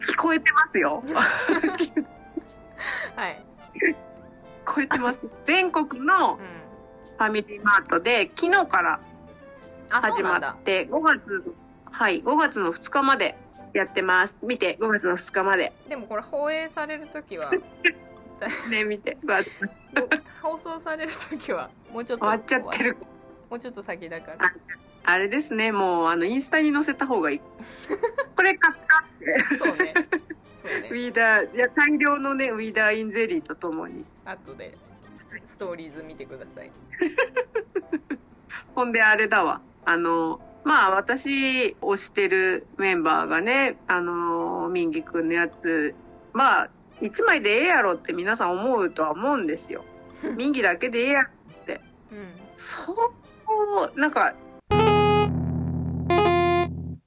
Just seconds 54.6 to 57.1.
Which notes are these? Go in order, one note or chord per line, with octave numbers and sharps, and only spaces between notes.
F2 C3 E3 B3 G#4
A4
G#4
F4
G#4
F4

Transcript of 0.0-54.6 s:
聞こえてますよ。聞はい。こえてます。全国のうん。ファミリーマートで昨日から始ま。って、5月、はい、5月の2日まで やってます。見て、5月の2日まで。でもこれ放映されるときは、ね、見て。5月放送されるときは、もうちょっと。終わっちゃってる。もうちょっと先だから。あれですね、もう、あの、インスタに載せた方がいい。これ買ったって。そうね。そうウね。ィーダー、いや、大量のね、ウィーダーインゼリーとともに。後で、ストーリーズ見てください。ほんであれだわ。あの、まあ私推してるメンバーがね、あの、ミンギくんのやつ、まあ、一枚でええやろって皆さん思うとは思うんですよ。ミンギだけでええやろ。うん。そう、なんか、